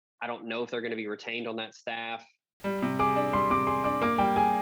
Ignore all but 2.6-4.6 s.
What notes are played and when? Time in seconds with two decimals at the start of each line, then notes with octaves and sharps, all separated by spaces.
2.64 G3
2.82 C3
2.99 G#4 D6
3.16 D4
3.33 G3 C6
3.50 C3 D6
3.67 G#4 C6
3.84 D4 D6
4.02 A#3 D6
4.18 G3 G5
4.36 G#4 G#5